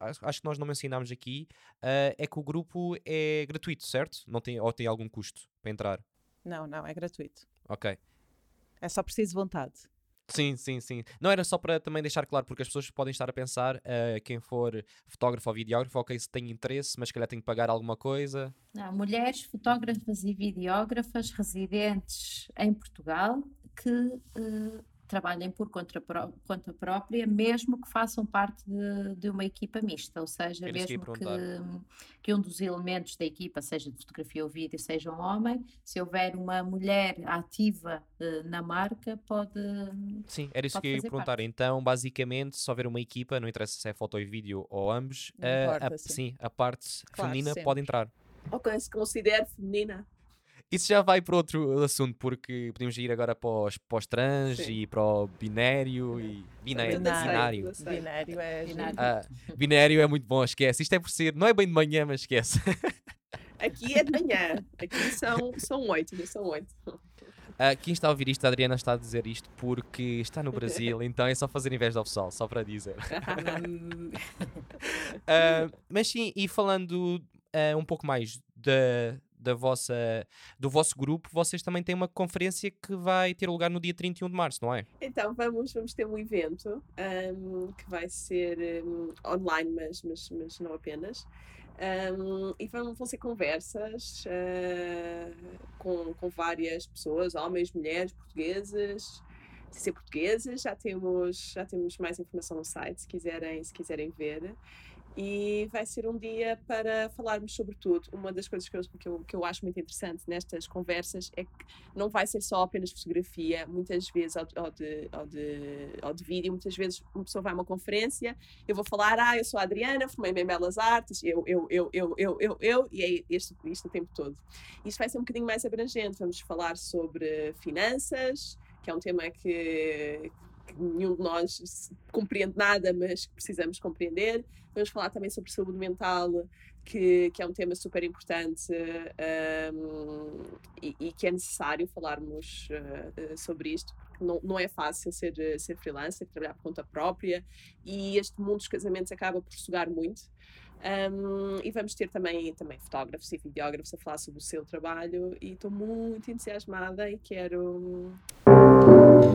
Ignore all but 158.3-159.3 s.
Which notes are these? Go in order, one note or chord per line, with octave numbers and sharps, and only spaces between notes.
C2
B2 G#3 D4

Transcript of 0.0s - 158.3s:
acho que nós não mencionámos aqui uh, é que o grupo é gratuito, certo? Não tem, ou tem algum custo para entrar? Não, não, é gratuito. Ok. É só preciso vontade. Sim, sim, sim. Não era só para também deixar claro, porque as pessoas podem estar a pensar, uh, quem for fotógrafo ou videógrafo, ok, se tem interesse, mas se calhar tem que pagar alguma coisa. Não, mulheres fotógrafas e videógrafas residentes em Portugal que uh, trabalhem por conta, pró conta própria, mesmo que façam parte de, de uma equipa mista, ou seja, ia mesmo que, que um dos elementos da equipa, seja de fotografia ou vídeo, seja um homem, se houver uma mulher ativa eh, na marca, pode. Sim, era isso que eu ia perguntar. parte. Então, basicamente, se houver uma equipa, não interessa se é foto e vídeo ou ambos, a- importa, a, sim. sim, a parte Claro, feminina sempre. pode entrar. Ou quem se considera feminina. Isso já vai para outro assunto, porque podemos ir agora para os, para os trans Sim. e para o binério e binério. Binário. Binário é. Binário. Ah, binério é muito bom, esquece. Isto é por ser, não é bem de manhã, mas esquece. Aqui é de manhã. Aqui são, são são oito. Ah, quem está a ouvir isto, a Adriana está a dizer isto porque está no Brasil, então é só fazer inveja ao pessoal, só para dizer. Ah, mas sim, e falando ah, um pouco mais da, da vossa, do vosso grupo, vocês também têm uma conferência que vai ter lugar no dia 31 de março, não é? Então vamos, vamos ter um evento ahm, que vai ser ahm, online, mas, mas, mas não apenas. Ahm, e vão, vão ser conversas ah, com, com várias pessoas, homens, mulheres, portugueses. Se ser portugueses, já temos, já temos mais informação no site, se quiserem, se quiserem ver. E vai ser um dia para falarmos sobre tudo. Uma das coisas que eu, que, eu, que eu acho muito interessante nestas conversas é que não vai ser só apenas fotografia, muitas vezes, ou de, ou de, ou de, ou de vídeo, muitas vezes uma pessoa vai a uma conferência, eu vou falar, ah, eu sou a Adriana, formei-me em Belas Artes, eu, eu, eu, eu, eu, eu, eu, e é isto, isto o tempo todo. Isto vai ser um bocadinho mais abrangente, vamos falar sobre finanças, que é um tema que, que nenhum de nós compreende nada, mas que precisamos compreender. Vamos falar também sobre saúde mental, que, que é um tema super importante um, e, e que é necessário falarmos uh, sobre isto, porque não, não é fácil ser, ser freelancer, trabalhar por conta própria e este mundo dos casamentos acaba por sugar muito. Um, e vamos ter também, também fotógrafos e videógrafos a falar sobre o seu trabalho e estou muito entusiasmada e quero,